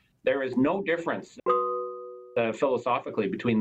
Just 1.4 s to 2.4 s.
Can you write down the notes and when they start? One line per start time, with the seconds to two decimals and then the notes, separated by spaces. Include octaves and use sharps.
1.46 F#4 B4 D#6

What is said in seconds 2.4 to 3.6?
uh, philosophically between